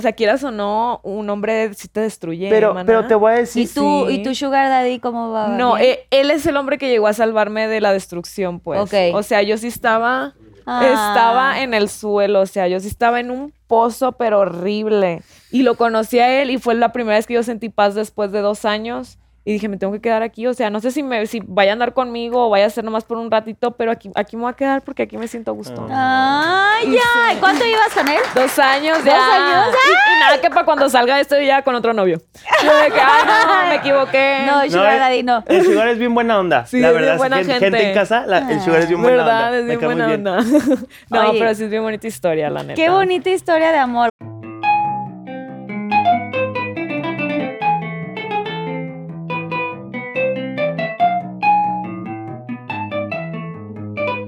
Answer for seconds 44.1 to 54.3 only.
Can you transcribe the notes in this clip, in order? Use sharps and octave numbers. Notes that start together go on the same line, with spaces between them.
A2
A2
C2 G#5
C2
B1
C4
C2
G#3
G#2 G#5
F5
B3
G#2 C5
G#2 B4
C2 E4
D4
C2
E4
B1 D4
D4
A3 C4
E2 G#5
A3
B1
A4
B1
G#4
E2 A4
C4
E2
E2
A2 B4
A2 B4
C2
B3
C2 C5
C4
E2 D5
A3 E5
B1 F5
B1
B1 G#5
B1
A2
A2
B2
B3
G#2 A5
G#2 D5
E2 E5
A3
G#2
G#2
G#2 D5
B4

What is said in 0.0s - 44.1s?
O sea, quieras o no, un hombre sí te destruye. Pero, pero te voy a decir, ¿Y tú, sí. ¿Y tu Sugar Daddy cómo va? No, eh, él es el hombre que llegó a salvarme de la destrucción, pues. Ok. O sea, yo sí estaba, Ah. estaba en el suelo, o sea, yo sí estaba en un pozo, pero horrible. Y lo conocí a él y fue la primera vez que yo sentí paz después de dos años. Y dije, me tengo que quedar aquí. O sea, no sé si, me, si vaya a andar conmigo o vaya a ser nomás por un ratito, pero aquí, aquí me voy a quedar porque aquí me siento a gusto. ¡Ay, ya! ¿Cuánto ibas con él? Dos años ¿Dos ya. años? Y, y nada, que para cuando salga esto ya con otro novio. Yo de que, ay, no, me equivoqué. No, Sugar eh, Daddy no. El Sugar es bien buena onda. Sí, la es verdad, bien buena gen- gente. gente. en casa, la- el Sugar es bien buena ¿Verdad? onda. Es bien buena bien. onda. no, Oye. pero sí es bien bonita historia, la neta. Qué bonita historia de amor.